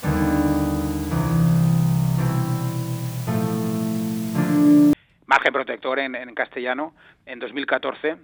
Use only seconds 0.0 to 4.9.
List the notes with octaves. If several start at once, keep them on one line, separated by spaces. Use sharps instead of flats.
D#2 D3 G3 B3
C2 C3 E3
B2 G3 C4 E4
A2 F3 A3
D3 F3 A#3 D4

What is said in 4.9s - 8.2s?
margen protector en, en castellano, en 2014.